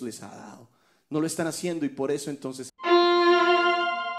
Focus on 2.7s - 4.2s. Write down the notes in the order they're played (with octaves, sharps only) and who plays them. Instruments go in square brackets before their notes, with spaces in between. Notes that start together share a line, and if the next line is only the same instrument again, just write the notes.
[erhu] F4 [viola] F5 C6